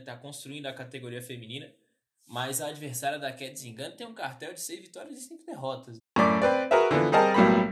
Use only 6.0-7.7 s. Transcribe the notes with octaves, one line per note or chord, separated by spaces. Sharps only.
F#2 A2 D5 D6
C4 B4 D5
F#4 G#4 A#4 B4 E5
D3 E3 F3 B3
G3 C4 G#4 A#4 D#5 A5
B1 A2 F#3 G3 A#3 B5